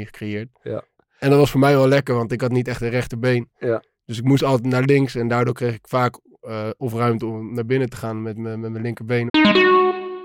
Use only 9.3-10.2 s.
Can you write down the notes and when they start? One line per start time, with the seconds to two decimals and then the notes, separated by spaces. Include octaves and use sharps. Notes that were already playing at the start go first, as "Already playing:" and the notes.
9.34 D#4
9.45 G#3
9.55 F#4